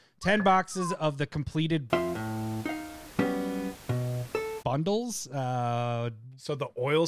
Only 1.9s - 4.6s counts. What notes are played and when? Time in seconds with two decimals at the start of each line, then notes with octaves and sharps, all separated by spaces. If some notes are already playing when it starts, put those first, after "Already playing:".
1.93 F2 F4 E5 F5 C6
2.15 A2
2.66 D#4 F5
3.19 F#3 G3 B3 C#4 G4
3.89 B2
4.35 A4